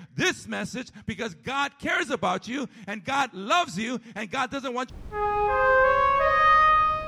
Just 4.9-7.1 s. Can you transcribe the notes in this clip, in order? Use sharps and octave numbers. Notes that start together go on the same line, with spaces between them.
G#4
C5
C#5
D#5